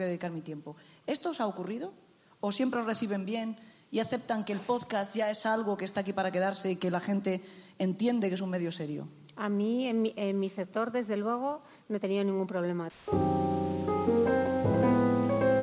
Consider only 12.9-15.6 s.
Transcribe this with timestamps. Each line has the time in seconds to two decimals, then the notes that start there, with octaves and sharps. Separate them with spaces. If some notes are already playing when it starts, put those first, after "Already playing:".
13.08 G#4
13.12 F#2 D#3 G3 C4 G4
13.88 G#4
14.07 A#3 A#4
14.26 C4 C5
14.45 C4 C5
14.64 A2 F3 G#3 C4 B4
14.74 C5
14.83 B3 B4
15.29 C#5
15.41 C4 C5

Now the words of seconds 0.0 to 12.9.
dedicar mi tiempo. ¿Esto os ha ocurrido? ¿O siempre os reciben bien? Y aceptan que el podcast ya es algo que está aquí para quedarse y que la gente entiende que es un medio serio? A mí, en mi, sector, desde luego, no he tenido ningún problema.